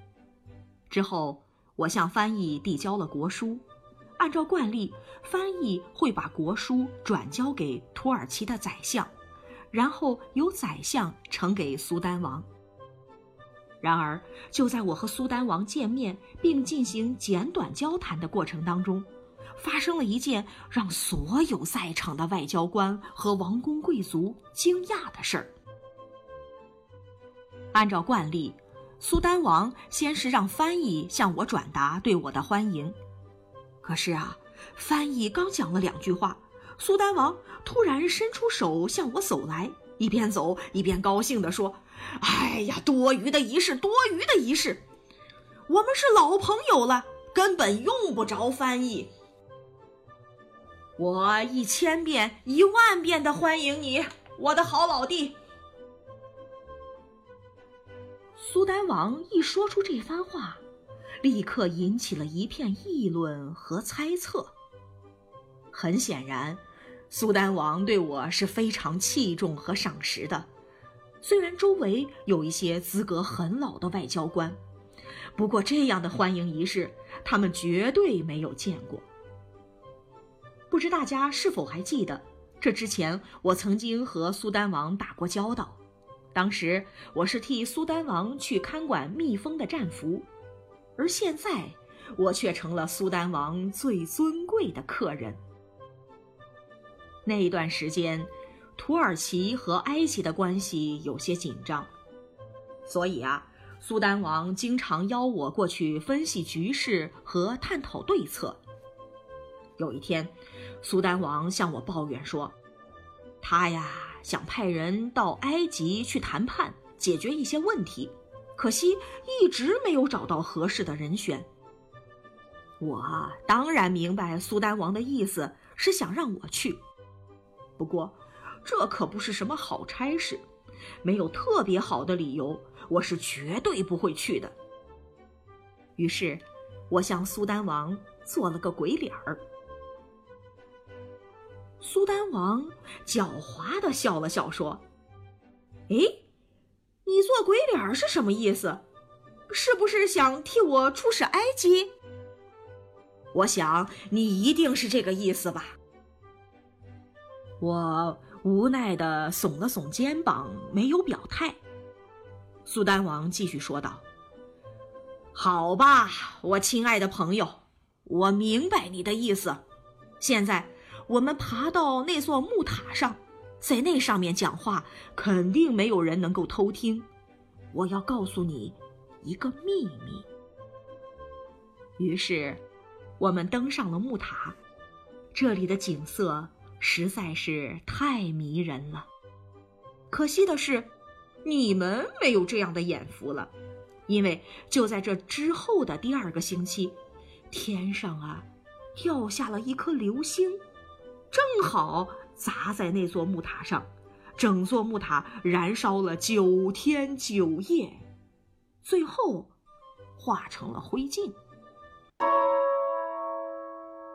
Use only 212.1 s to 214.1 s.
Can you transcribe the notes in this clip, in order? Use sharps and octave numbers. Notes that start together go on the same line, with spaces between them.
E4 C#5 A#5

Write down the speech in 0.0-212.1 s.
之后，我向翻译递交了国书。按照惯例，翻译会把国书转交给土耳其的宰相。然后由宰相呈给苏丹王。然而，就在我和苏丹王见面并进行简短交谈的过程当中，发生了一件让所有在场的外交官和王公贵族惊讶的事儿。按照惯例，苏丹王先是让翻译向我转达对我的欢迎，可是啊，翻译刚讲了两句话。苏丹王突然伸出手向我走来，一边走一边高兴地说：“哎呀，多余的仪式，多余的仪式，我们是老朋友了，根本用不着翻译。我一千遍、一万遍的欢迎你，我的好老弟。”苏丹王一说出这番话，立刻引起了一片议论和猜测。很显然。苏丹王对我是非常器重和赏识的，虽然周围有一些资格很老的外交官，不过这样的欢迎仪式，他们绝对没有见过。不知大家是否还记得，这之前我曾经和苏丹王打过交道，当时我是替苏丹王去看管蜜蜂的战俘，而现在我却成了苏丹王最尊贵的客人。那一段时间，土耳其和埃及的关系有些紧张，所以啊，苏丹王经常邀我过去分析局势和探讨对策。有一天，苏丹王向我抱怨说，他呀想派人到埃及去谈判，解决一些问题，可惜一直没有找到合适的人选。我当然明白苏丹王的意思是想让我去。不过，这可不是什么好差事，没有特别好的理由，我是绝对不会去的。于是，我向苏丹王做了个鬼脸儿。苏丹王狡猾的笑了笑，说：“哎，你做鬼脸儿是什么意思？是不是想替我出使埃及？我想你一定是这个意思吧。”我无奈的耸了耸肩膀，没有表态。苏丹王继续说道：“好吧，我亲爱的朋友，我明白你的意思。现在我们爬到那座木塔上，在那上面讲话，肯定没有人能够偷听。我要告诉你一个秘密。”于是，我们登上了木塔，这里的景色。实在是太迷人了，可惜的是，你们没有这样的眼福了，因为就在这之后的第二个星期，天上啊掉下了一颗流星，正好砸在那座木塔上，整座木塔燃烧了九天九夜，最后化成了灰烬。